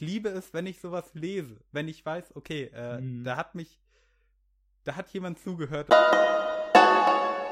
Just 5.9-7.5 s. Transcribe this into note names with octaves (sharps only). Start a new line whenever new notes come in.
B4 D#5 F5
D#5
F#4 G#4 C#5 A5
C#5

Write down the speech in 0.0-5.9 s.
liebe es, wenn ich sowas lese, wenn ich weiß, okay, äh, mhm. da hat mich, da hat jemand zugehört